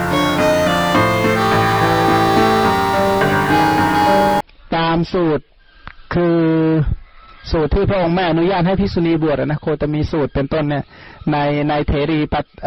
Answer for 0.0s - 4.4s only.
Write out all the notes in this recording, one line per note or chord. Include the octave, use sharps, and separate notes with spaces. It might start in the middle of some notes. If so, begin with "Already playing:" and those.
Already playing: F#1 F2 F3
D3 C#5
F2 D#5
F3 D5
A2 C5
A3
G4
A1
E3
A2
A3
F#2
G3
G1
D#3 G#4
F#2
G#4
G3